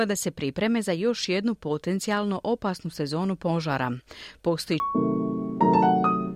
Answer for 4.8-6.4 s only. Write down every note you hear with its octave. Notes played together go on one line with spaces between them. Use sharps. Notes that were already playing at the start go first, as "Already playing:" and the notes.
Already playing: C#6
C3 D#3 F#3 A3
C3 D#3 F#3 A3 A#5
A5
F#5
D#6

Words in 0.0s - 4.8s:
da se pripreme za još jednu potencijalno opasnu sezonu požara. Postoji